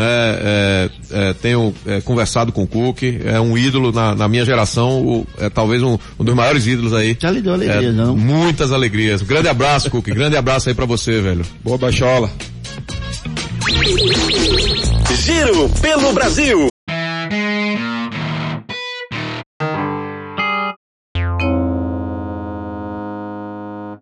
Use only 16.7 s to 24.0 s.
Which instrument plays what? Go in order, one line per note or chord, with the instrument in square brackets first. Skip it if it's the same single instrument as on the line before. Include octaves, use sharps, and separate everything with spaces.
[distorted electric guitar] E3
G#3
A#2
D#2 A2
B4
A#2 D#3
[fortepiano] D#3
G2 D3
[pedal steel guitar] G3 G#4
[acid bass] F2
[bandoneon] G#2 [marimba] C4 E4 C#5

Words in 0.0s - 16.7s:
É, é, tenho é, conversado com o Cook, é um ídolo na, na minha geração, o, é talvez um, um dos maiores ídolos aí. Já lhe deu alegria, é, não? Muitas alegrias. Grande abraço, Cook. Grande abraço aí pra você, velho. Boa baixola. Giro pelo Brasil.